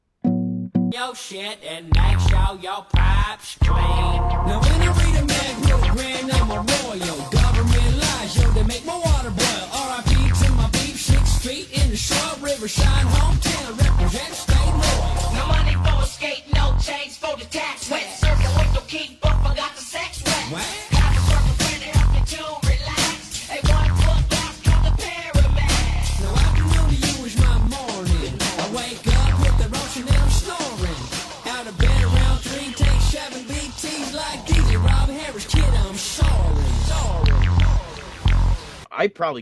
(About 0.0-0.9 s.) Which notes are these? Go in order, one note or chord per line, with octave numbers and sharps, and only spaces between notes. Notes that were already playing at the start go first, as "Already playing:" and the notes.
A2 F#3 B3
A2 F#3 B3